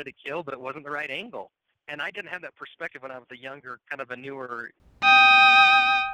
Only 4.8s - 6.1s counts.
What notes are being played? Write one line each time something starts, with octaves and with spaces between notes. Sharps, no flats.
G5 D#6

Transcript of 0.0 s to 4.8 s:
to kill, but it wasn't the right angle. And I didn't have that perspective when I was a younger, kind of a newer,